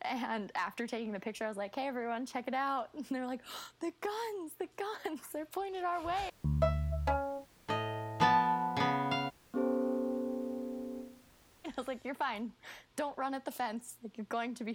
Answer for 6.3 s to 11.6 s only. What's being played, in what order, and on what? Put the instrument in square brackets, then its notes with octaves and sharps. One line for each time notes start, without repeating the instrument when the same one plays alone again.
[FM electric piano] D2
[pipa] E5
C#4
[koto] A2 D#5
F3 B3 A5
C#3 B3
F5
[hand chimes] B3 C#4 G4 A4 C5